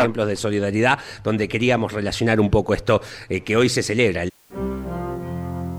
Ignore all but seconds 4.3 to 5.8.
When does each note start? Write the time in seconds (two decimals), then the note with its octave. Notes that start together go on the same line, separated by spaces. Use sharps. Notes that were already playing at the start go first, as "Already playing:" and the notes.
4.53 C2 C3 G3
4.88 F3
5.21 F2 C3 F3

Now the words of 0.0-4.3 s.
ejemplos de solidaridad, donde queríamos relacionar un poco esto eh, que hoy se celebra, el